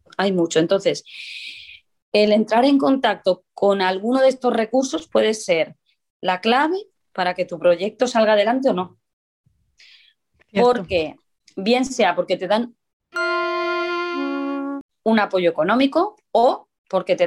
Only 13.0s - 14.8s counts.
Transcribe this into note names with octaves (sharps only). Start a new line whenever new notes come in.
F4 E5 C6 F6
C#4